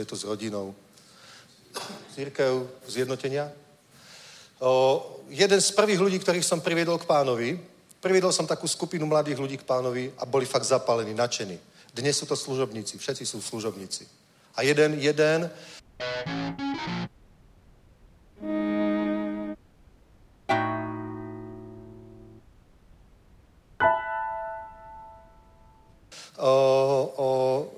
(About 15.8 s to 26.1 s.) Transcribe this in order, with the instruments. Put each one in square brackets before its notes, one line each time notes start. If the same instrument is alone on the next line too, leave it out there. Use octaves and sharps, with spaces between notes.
[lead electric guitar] B4 D#5
E3 C#4
C#4
E4 A#5
A#2 F3
[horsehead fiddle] G#3 D#4
[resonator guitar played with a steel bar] A2 D#4 F#4 E5 G5
[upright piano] E5 A5 B5 F#6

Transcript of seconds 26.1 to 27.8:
o,